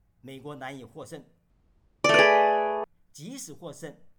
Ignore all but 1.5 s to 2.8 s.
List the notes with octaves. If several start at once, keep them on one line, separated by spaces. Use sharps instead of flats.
A3 G#4 B4 D5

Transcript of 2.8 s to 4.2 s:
即使获胜，